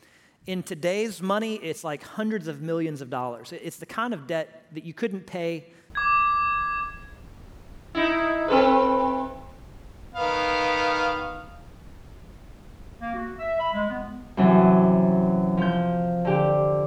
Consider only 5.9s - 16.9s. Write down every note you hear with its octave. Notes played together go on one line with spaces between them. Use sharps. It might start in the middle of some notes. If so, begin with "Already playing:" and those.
D6 G#6
D#4 E4
C4 A4 B4
D#3 B3 F5
A#3
F#4
E5
B5
G#3
B3
F#2 C3 E3 F#3
F3 G6
D3 G4